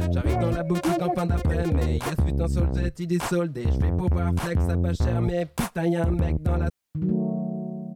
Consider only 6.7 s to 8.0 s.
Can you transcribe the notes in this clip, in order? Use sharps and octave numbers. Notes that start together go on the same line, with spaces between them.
D#3
F#3
A3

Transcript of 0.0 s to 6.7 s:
J'arrive dans la boutique en fin d'après, mais y'a ce putain soldat, il est soldé. Je vais pour voir flex, ça pas cher, mais putain, y'a un mec dans la